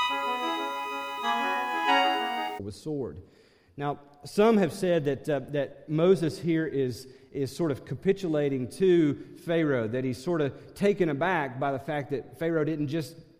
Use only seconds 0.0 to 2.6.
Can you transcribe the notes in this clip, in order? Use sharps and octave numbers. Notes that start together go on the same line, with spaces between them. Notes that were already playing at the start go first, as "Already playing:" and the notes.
Already playing: B5 D#6
C#4 G#4
B3
E4 G#4
C#4
G#4
C#4
G#4
A#3 G#5 B5
C#4 F#4
B3
E4 G#4
C#4 F#5 A#5
E4 G#4
A#3
D#4 G#4